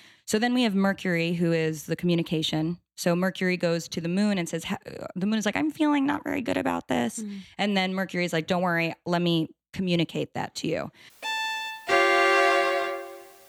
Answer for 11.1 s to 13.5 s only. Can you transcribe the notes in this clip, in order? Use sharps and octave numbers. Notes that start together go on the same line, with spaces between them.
A5
F4 G4 C#5 F5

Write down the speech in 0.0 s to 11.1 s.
So then we have Mercury, who is the communication. So Mercury goes to the moon and says, the moon is like, I'm feeling not very good about this. Mm. And then Mercury is like, don't worry, let me communicate that to you.